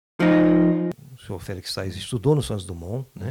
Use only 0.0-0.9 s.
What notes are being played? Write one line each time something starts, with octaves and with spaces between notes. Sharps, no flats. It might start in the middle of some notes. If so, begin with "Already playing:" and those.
F3 D#4